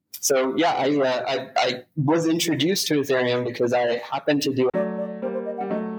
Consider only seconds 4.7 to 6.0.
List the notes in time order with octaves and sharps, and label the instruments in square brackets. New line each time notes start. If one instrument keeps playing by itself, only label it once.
[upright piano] F#3 A3 [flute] D5
[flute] D5
[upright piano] G3 A#3 [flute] C5
[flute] C5
D#5
F#5
[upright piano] G3
[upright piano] F#3 A3 [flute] D#5